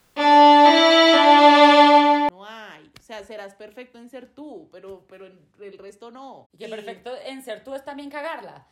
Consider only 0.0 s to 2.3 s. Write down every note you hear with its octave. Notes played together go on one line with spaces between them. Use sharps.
D4
E4
D4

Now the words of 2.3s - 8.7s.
no hay. O sea, serás perfecto en ser tú, pero, pero el resto no. Y que perfecto en ser tú es también cagarla.